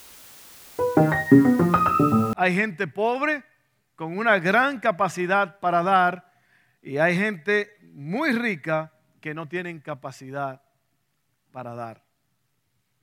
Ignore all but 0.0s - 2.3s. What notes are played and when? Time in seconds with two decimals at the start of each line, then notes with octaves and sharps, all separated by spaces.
0.79 B4
0.97 D#3
1.12 A#6
1.31 C#3
1.45 B3
1.59 F3
1.74 D#6
1.86 E6
1.99 D3
2.12 A2